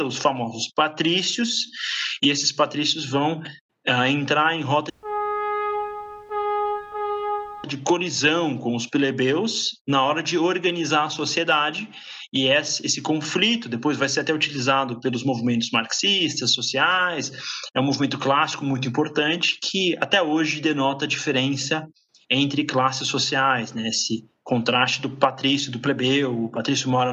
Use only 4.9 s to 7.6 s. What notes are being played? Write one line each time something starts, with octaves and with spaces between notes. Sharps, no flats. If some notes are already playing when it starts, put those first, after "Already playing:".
G#4
G#4
G#4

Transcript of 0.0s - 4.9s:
os famosos patrícios, e esses patrícios vão a entrar em rota